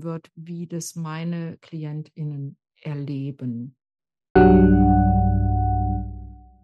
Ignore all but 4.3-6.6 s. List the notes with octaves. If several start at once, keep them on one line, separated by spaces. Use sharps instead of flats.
B1 G2 F#3 G3 D4 F#5